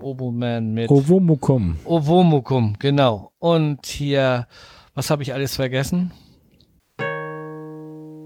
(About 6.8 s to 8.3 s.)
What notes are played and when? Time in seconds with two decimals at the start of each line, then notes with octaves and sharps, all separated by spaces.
6.99 D#3 C#5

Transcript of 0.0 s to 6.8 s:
Oboman mit Ovomukum. Ovomukum, genau. Und hier, was habe ich alles vergessen?